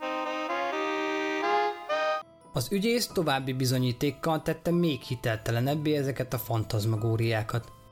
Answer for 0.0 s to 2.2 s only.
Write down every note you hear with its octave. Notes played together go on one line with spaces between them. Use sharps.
C4 D#4
C4 D#4
C#4 F4
D#4 G4
F4 G#4
D#5 G5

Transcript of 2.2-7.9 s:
Az ügyész további bizonyítékkal tette még hiteltelenebbé ezeket a fantazmagóriákat.